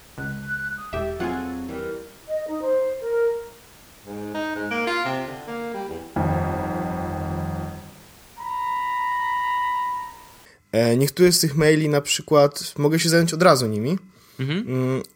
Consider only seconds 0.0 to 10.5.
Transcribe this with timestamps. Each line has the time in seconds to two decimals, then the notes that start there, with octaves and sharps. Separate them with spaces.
0.18 C#2 F#6
0.77 D#6
0.93 E1 G4 A4 E5
1.20 F#3 C4 F4 G#4 F#5
1.69 E3 G3 A#4
2.28 D#5
2.47 D#4
2.64 C5
3.00 A#4
4.06 G#2
4.34 D#4
4.55 G#2
4.71 A#3
4.87 F4
5.05 C3
5.27 D3
5.47 A#3
5.74 G3
5.88 E2
6.16 G1 F2 D#3
8.39 A#5 B5